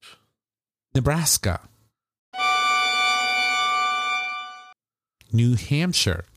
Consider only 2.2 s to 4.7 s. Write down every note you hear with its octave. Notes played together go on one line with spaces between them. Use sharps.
F#5 D6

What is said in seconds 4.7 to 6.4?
New Hampshire.